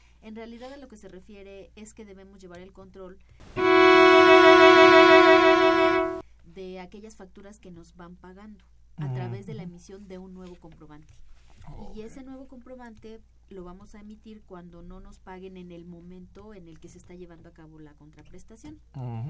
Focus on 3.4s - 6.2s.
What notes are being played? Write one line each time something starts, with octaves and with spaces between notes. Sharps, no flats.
E4 F#4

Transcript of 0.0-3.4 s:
En realidad a lo que se refiere es que debemos llevar el control